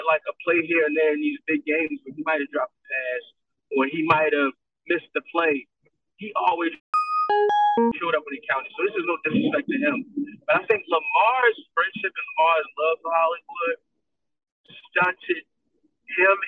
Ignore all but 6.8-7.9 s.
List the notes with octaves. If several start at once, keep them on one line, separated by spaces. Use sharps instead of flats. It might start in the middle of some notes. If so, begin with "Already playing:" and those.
D#6
G#4
G#5
A#3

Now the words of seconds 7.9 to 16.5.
showed up when he counted. So this is no disrespect to him. But I think Lamar's friendship and Lamar's love for Hollywood stunted him